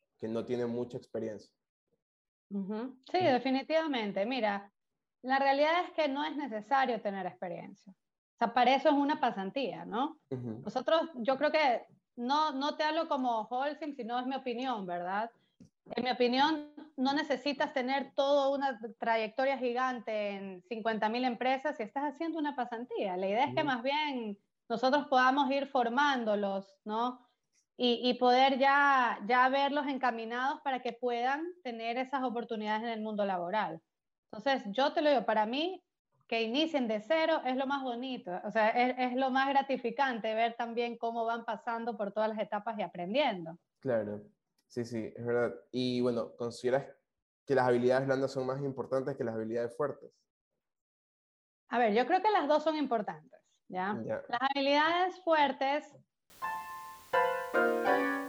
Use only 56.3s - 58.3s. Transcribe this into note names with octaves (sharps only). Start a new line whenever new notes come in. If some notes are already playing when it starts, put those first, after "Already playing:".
A5 C6
B4 C5 F5 A5 B5
A#3 D#4 F4 C5 F6
C#4 G4 B4 D5 F#5 G5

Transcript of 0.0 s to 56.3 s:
que no tiene mucha experiencia. Sí, definitivamente. Mira, la realidad es que no es necesario tener experiencia. O sea, para eso es una pasantía, ¿no? Nosotros, yo creo que no, no te hablo como Holcim, sino es mi opinión, ¿verdad? En mi opinión, no necesitas tener toda una trayectoria gigante en 50.000 empresas si estás haciendo una pasantía. La idea es que más bien nosotros podamos ir formándolos, ¿no? Y, poder ya, ya verlos encaminados para que puedan tener esas oportunidades en el mundo laboral. Entonces, yo te lo digo, para mí, que inicien de cero es lo más bonito, o sea, es, es lo más gratificante ver también cómo van pasando por todas las etapas y aprendiendo. Claro. Sí, sí, es verdad. Y bueno, ¿consideras que las habilidades blandas son más importantes que las habilidades fuertes? A ver, yo creo que las dos son importantes, ¿ya? Las habilidades fuertes